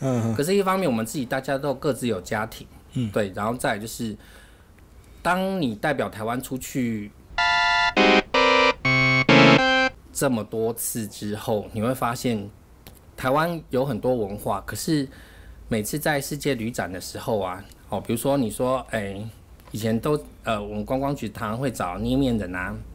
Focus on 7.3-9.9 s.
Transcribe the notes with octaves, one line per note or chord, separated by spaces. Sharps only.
F5 A5 B5
G3 G#3 C4 D#4 F#4
C4 A#4 B4 D5
C3 C#6
C#3 E3 A3 A#3 C4 C#4
C4 G5